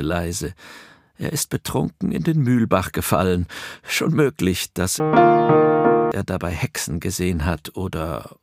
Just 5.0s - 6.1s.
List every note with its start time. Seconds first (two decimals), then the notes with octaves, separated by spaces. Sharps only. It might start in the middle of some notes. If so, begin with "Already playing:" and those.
Already playing: D#3
5.13 A#3 F4
5.49 D#3
5.84 A#3 F4